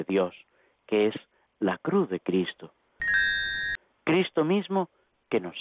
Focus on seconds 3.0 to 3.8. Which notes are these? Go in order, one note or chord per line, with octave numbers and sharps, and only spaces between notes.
A#6
G#6
G6